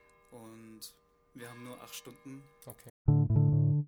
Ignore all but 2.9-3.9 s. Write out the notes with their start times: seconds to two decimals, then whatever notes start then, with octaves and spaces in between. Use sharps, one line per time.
3.08 A2 D3
3.30 A2
3.36 D3
3.52 A2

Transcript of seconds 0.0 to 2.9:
Und wir haben nur acht Stunden okay.